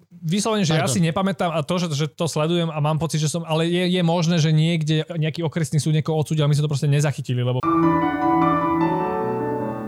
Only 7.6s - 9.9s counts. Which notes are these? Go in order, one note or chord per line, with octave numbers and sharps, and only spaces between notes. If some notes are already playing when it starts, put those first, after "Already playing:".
E3 D6
D4 B5
D4 F#5
E3 B5
D4 D6
E3 B5
F#3 A5
A3
B2
D4
A2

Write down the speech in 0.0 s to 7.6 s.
Vyslovene, že ja Pardon. si nepamätám a to, že, že to sledujem a mám pocit, že som, ale je, je možné, že niekde nejaký okresný súd niekoho odsúdil, my sme to proste nezachytili, lebo